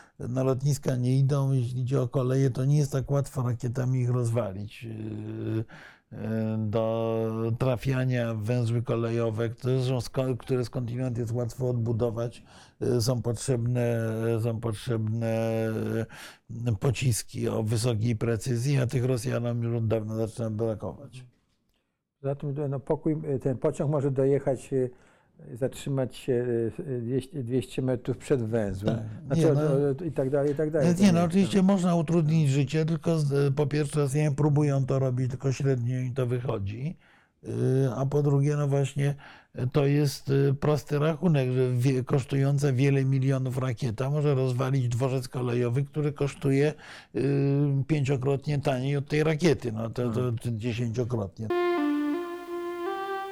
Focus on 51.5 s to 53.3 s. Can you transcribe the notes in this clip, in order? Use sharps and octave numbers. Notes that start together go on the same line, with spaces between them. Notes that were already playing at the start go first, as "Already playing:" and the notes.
Already playing: F4
D4
F4
F4
G4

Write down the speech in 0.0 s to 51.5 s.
Na lotniska nie idą, jeśli idzie o koleje, to nie jest tak łatwo rakietami ich rozwalić. E, e, do trafiania w węzły kolejowe, które skądinąd jest łatwo odbudować, e, są potrzebne, są potrzebne pociski o wysokiej precyzji, a tych Rosjanom już od dawna zaczyna brakować. Zatem no, pokój, ten pociąg może dojechać, e, zatrzymać się 200, 200 metrów przed węzłem. Tak. Znaczy, no, I tak dalej, i tak dalej. Nie, no oczywiście można utrudnić życie, tylko po pierwsze Rosjanie próbują to robić, tylko średnio im to wychodzi. Y, a po drugie, no właśnie, to jest y, prosty rachunek, że kosztująca wiele milionów rakieta może rozwalić dworzec kolejowy, który kosztuje y, pięciokrotnie taniej od tej rakiety. No to, to, to dziesięciokrotnie.